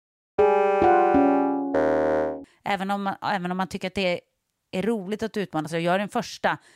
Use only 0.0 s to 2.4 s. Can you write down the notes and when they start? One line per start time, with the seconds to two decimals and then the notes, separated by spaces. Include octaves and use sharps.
0.39 G3 G#4
0.82 F4 F#5
1.14 C#4
1.74 D#2